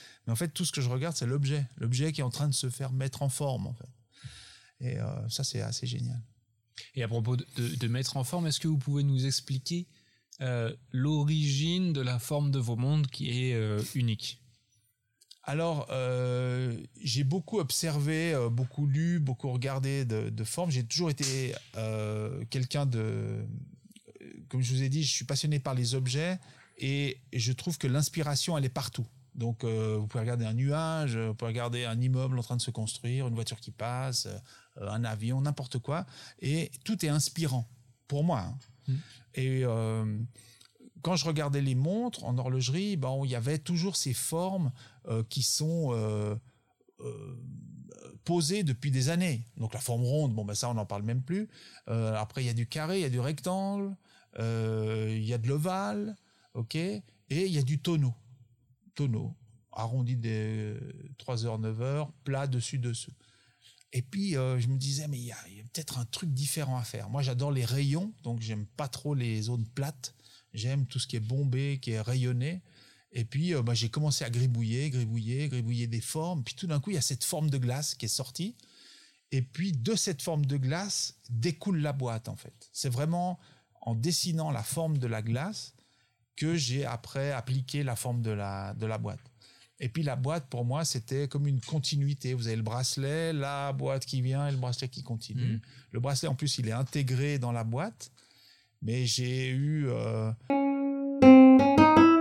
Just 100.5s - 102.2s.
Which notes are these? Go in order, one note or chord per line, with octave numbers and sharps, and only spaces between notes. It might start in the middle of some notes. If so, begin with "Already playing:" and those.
Already playing: C#4
C4
C#4
D#4
E4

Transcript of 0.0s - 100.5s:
Mais en fait, tout ce que je regarde, c'est l'objet. L'objet qui est en train de se faire mettre en forme, en fait. Et euh, ça, c'est assez génial. Et à propos de, mettre en forme, est-ce que vous pouvez nous expliquer euh, l'origine de la forme de vos mondes qui est euh, unique? Alors, j'ai beaucoup observé, beaucoup lu, beaucoup regardé de, de formes. J'ai toujours été quelqu'un de comme je vous ai dit, je suis passionné par les objets et je trouve que l'inspiration, elle est partout. Donc, euh, vous pouvez regarder un nuage, vous pouvez regarder un immeuble en train de se construire, une voiture qui passe, euh, un avion, n'importe quoi, et tout est inspirant pour moi. Hein. Mm. Et euh, quand je regardais les montres en horlogerie, bon, il y avait toujours ces formes qui sont posées depuis des années. Donc la forme ronde, bon ben ça on n'en parle même plus. après il y a du carré, il y a du rectangle, euh, il y a de l'ovale, ok, et il y a du tonneau, tonneau, arrondi de 3h, 9h, plat dessus, dessous. Et puis euh, je me disais mais il y a, peut-être un truc différent à faire. Moi j'adore les rayons, donc j'aime pas trop les zones plates. J'aime tout ce qui est bombé, qui est rayonné. Et puis euh, bah, j'ai commencé à gribouiller, gribouiller, gribouiller des formes. Puis tout d'un coup il y a cette forme de glace qui est sortie. Et puis de cette forme de glace découle la boîte en fait. C'est vraiment en dessinant la forme de la glace que j'ai après appliqué la forme de la, de la boîte. Et puis la boîte, pour moi, c'était comme une continuité. Vous avez le bracelet, la boîte qui vient et le bracelet qui continue. Mm. Le bracelet, en plus, il est intégré dans la boîte. Mais j'ai eu euh,